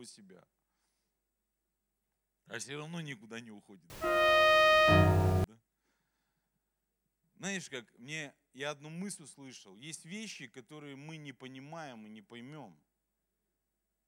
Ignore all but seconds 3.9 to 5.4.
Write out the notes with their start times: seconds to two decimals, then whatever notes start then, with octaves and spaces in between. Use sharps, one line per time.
4.03 F4 C5 D#5
4.87 G#1 F#2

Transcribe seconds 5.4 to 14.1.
да? Знаешь, как мне, я одну мысль слышал, есть вещи, которые мы не понимаем и не поймем.